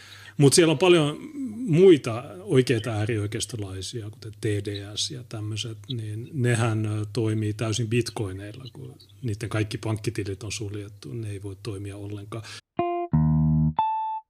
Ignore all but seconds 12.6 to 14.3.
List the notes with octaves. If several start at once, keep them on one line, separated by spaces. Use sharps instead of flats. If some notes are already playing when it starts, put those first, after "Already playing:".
F4
D#2
A5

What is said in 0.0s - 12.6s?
Mutta siellä on paljon muita oikeita äärioikeistolaisia, kuten TDS ja tämmöiset, niin nehän toimii täysin bitcoineilla, kun niiden kaikki pankkitilit on suljettu, ne ei voi toimia ollenkaan.